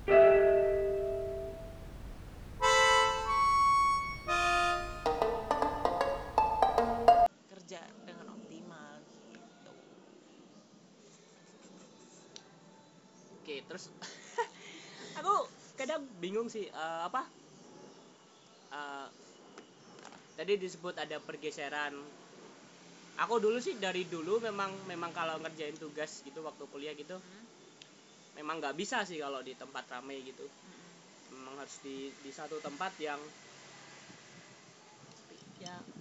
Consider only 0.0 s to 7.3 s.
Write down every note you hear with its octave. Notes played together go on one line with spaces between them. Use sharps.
G4 A4 D#5 E5
A4 C5 B5
C#6
F4 D#5
D#3
A3
D4
D4
F3
C#5
A5
G5
A#3
F5